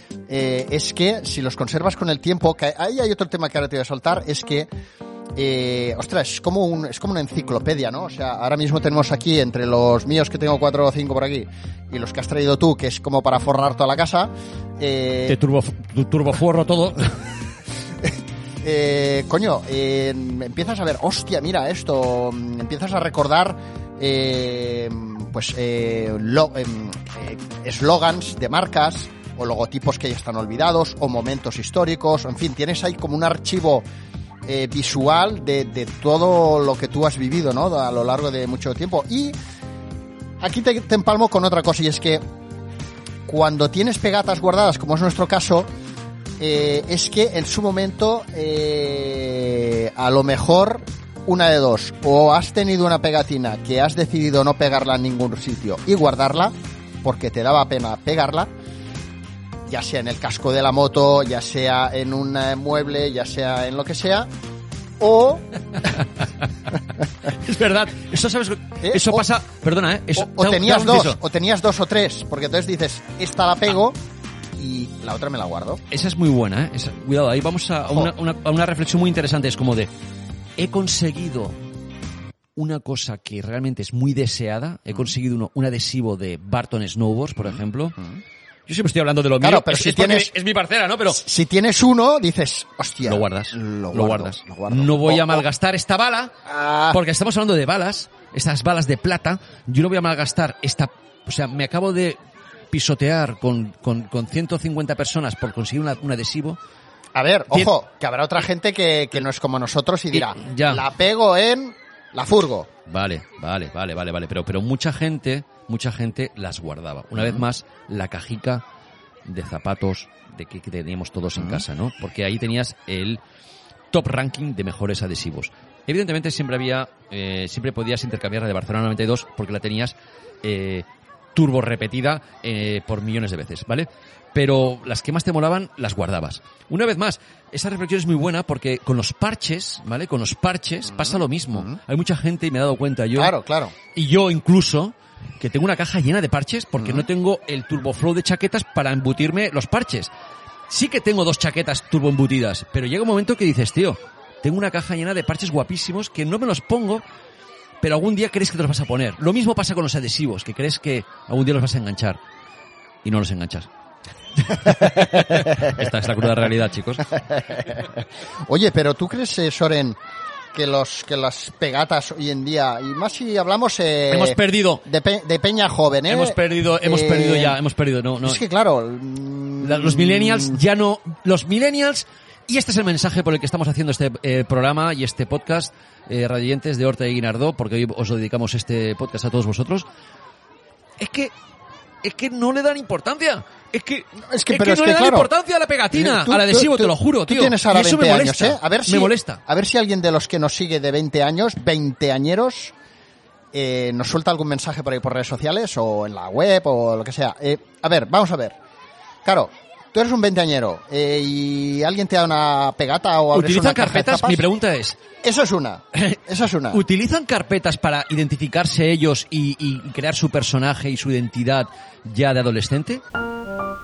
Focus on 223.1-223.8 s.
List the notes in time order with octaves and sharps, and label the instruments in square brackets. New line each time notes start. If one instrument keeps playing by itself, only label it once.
[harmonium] A#3 [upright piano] F6
[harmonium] G3
[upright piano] D6